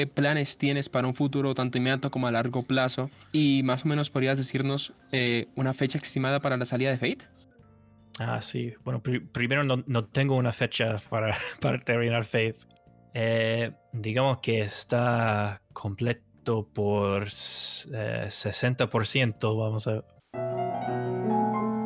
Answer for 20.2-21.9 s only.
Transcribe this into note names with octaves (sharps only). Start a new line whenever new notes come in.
B2 E5
F#3
F5
B2 G5
F#5
B2
F#3
A3
G#5
B2
C6
A3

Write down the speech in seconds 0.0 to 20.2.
planes tienes para un futuro tanto inmediato como a largo plazo? Y más o menos podrías decirnos eh, una fecha estimada para la salida de Fate. Ah, sí. Bueno, pri- primero no, no tengo una fecha para, para terminar Faith. Eh, digamos que está completo por eh, 60%, vamos a,